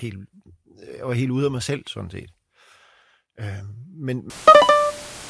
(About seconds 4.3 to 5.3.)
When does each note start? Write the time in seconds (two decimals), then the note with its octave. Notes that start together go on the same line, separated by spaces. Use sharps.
4.47 D#5
4.55 D5
4.62 B5
4.69 D5